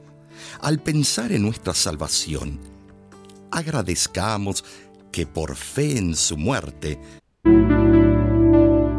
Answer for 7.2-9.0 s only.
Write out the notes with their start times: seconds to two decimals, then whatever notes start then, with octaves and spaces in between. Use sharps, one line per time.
7.45 B1 A2 F#3 E4
7.69 D4
7.93 E4
8.53 D4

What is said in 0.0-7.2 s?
Al pensar en nuestra salvación, agradezcamos que por fe en su muerte